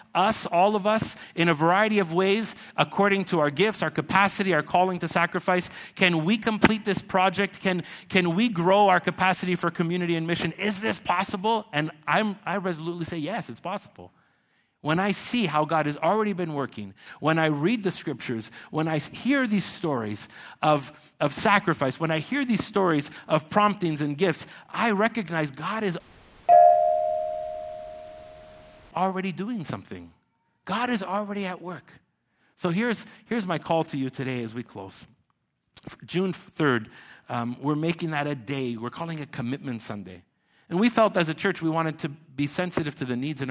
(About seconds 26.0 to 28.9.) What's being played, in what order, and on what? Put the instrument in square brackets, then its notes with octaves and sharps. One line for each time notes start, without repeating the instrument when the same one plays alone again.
[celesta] D#5 F5